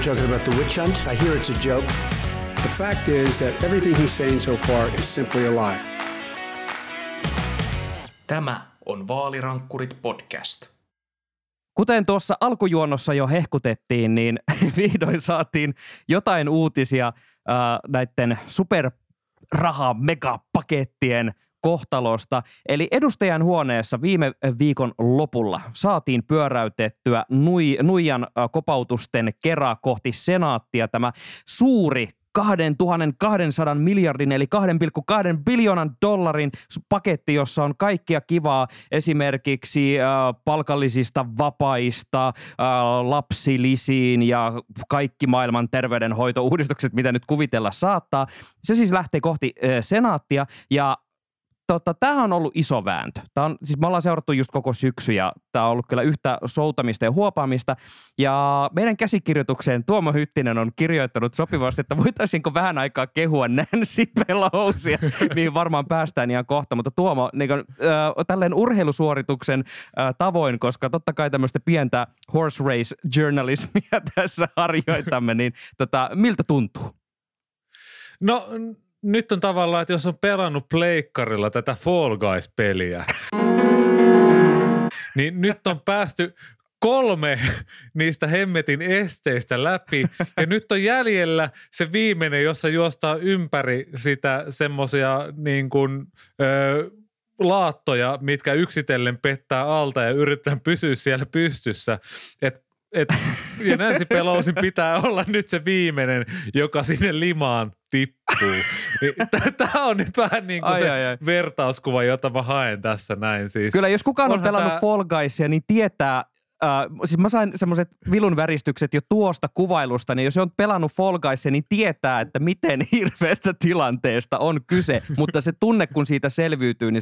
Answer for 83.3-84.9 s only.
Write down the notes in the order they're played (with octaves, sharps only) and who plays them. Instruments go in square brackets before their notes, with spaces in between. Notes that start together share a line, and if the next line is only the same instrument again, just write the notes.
[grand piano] G#3
F#3 A#3
G#3 B3
F#3 A#3
F#3 A#3
E3 G#3
D#3 F#3
D#3 F#3
F#3 A#3